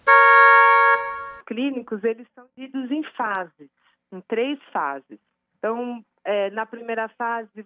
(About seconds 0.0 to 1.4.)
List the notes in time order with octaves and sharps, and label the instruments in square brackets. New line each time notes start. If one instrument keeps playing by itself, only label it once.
[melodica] A#4 C#5